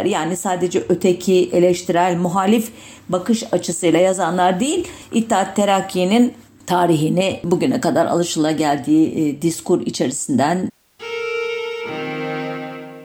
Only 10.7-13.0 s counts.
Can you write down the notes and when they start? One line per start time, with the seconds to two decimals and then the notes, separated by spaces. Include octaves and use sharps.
11.00 A4 A#4
11.86 D#3 F3 C4